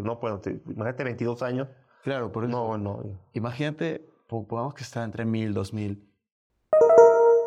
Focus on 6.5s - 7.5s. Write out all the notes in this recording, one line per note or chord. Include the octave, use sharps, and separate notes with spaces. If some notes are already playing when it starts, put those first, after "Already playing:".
D#5
A#4
E5
A#4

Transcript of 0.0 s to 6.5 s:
No, puedo. imagínate 22 años. Claro, por eso. No, no. Imagínate, pongamos que está entre mil, dos mil.